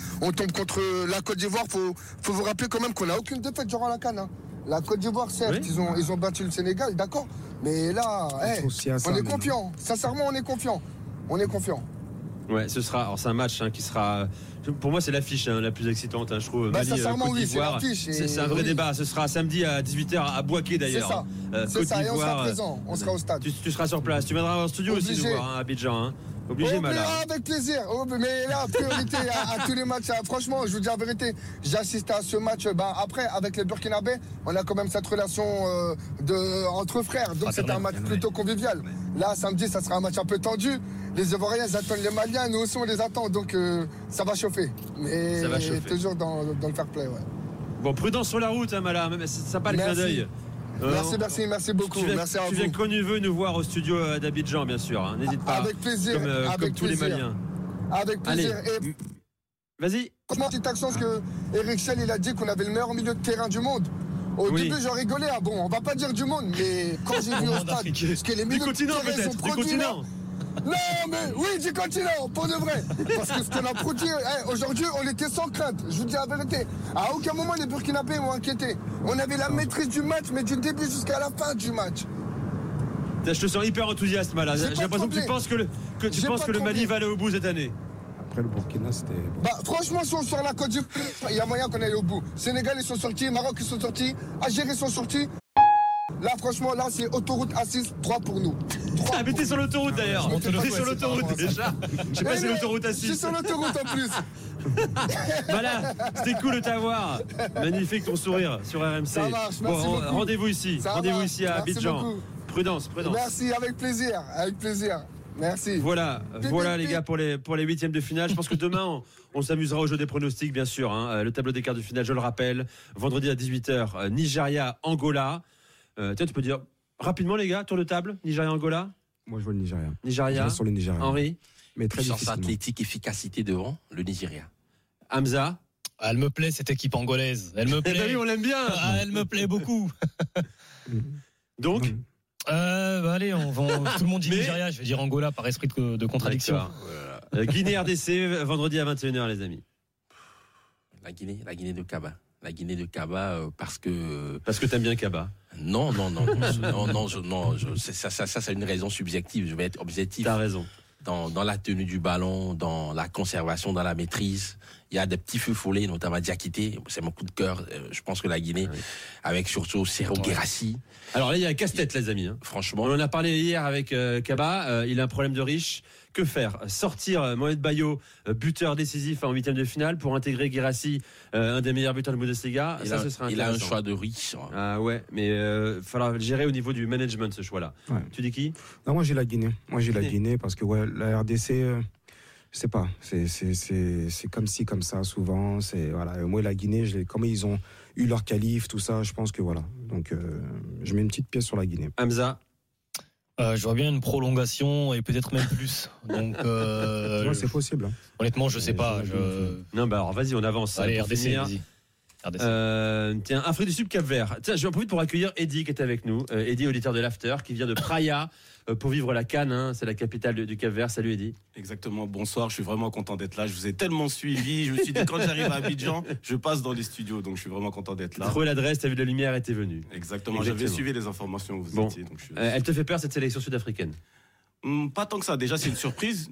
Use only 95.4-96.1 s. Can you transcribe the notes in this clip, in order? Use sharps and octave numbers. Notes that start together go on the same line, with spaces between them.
G#5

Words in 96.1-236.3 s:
Là, franchement, là, c'est autoroute A6, 3 pour nous. Ah, mais t'es sur l'autoroute d'ailleurs. Ouais, T'es ouais, sur l'autoroute pas déjà. Je sais pas Eh, si c'est l'autoroute à Je suis 6. sur l'autoroute en plus. Voilà, c'était cool de t'avoir. Magnifique ton sourire sur RMC. Ça marche, merci Bon, beaucoup. rendez-vous ici. Rendez-vous ici à merci Abidjan. beaucoup. Prudence, prudence. Merci, avec plaisir, avec plaisir. Merci. Voilà, voilà les gars pour les pour les huitièmes de finale. Je pense que demain on, on s'amusera au jeu des pronostics, bien sûr. hein. Euh, Le tableau des quarts de finale, je le rappelle, vendredi à 18h, euh, Nigeria, Angola. Euh, tiens, tu peux dire rapidement les gars, tour de table, Nigeria, Angola, Moi, je vois le Nigeria. Nigeria, Je sur le Nigeria. Henri, Mais très Puissance athlétique, efficacité devant, le Nigeria. Hamza. Elle me plaît cette équipe angolaise. Elle me Eh ben oui, plaît. on l'aime bien. Ah, elle me plaît beaucoup. Donc. Euh, bah allez, on, va- tout le monde dit Mais- Nigeria. Je vais dire Angola par esprit de, de contradiction. D'accord. Euh, Guinée RDC vendredi à 21h les amis. La Guinée, la Guinée de Kaba. La Guinée de Kaba, euh, parce que Parce que t'aimes bien Kaba. non, non, non, non, non, non, je- non, je- c'est- ça, ça, ça, c'est une raison subjective. Je vais être objectif T'as raison. dans, dans la tenue du ballon, dans la conservation, dans la maîtrise. Il y a des petits feux follets, notamment Diakité. C'est mon coup de cœur. Euh, Je pense que la Guinée, avec surtout Serro Guérassi, Alors là, il y a un casse-tête les amis. hein. franchement, On en a parlé hier avec euh, Kaba. euh, il a un problème de riche. Que faire? Sortir euh, Mohamed Bayo, euh, buteur décisif en huitième de finale, pour intégrer Guirassi, euh, un des meilleurs buteurs de Bundesliga. il, ça, a, ce serait il a un choix de riche. Ah ouais, mais euh, falloir le gérer au niveau du management ce choix-là. Ouais. Tu dis qui? Non, moi j'ai la Guinée. Moi j'ai la Guinée. Guinée parce que ouais, la RDC, euh, je sais pas, c'est c'est c'est c'est comme ci comme ça souvent. C'est voilà. Et Moi la Guinée, je l'ai- comme ils ont eu leur qualif, tout ça, je pense que voilà. Donc euh, je mets une petite pièce sur la Guinée. Hamza Euh, je vois bien une prolongation et peut-être même plus. Donc, euh, c'est possible. hein. honnêtement, je sais pas. je-. Non, bah alors vas-y, on avance. Allez, RDC, vas-y. Euh, tiens, Afrique du Sud, Cap Vert. Tiens, je vais en profiter pour accueillir Eddie qui est avec nous. Euh, Eddie, auditeur de l'After, qui vient de Praia euh, pour vivre la Cannes. hein. c'est la capitale du Cap Vert. Salut Eddie. Exactement, bonsoir, je suis vraiment content d'être là. Je vous ai tellement suivi, je me suis dit quand j'arrive à Abidjan, je passe dans les studios, donc je suis vraiment content d'être T'as là. trouvé l'adresse, t'as vu de la lumière et t'es venu. Exactement, j'avais Exactement. suivi les informations où vous Bon. étiez. Donc je suis... Euh, elle te fait peur cette sélection sud-africaine? Pas tant que ça, déjà c'est une surprise.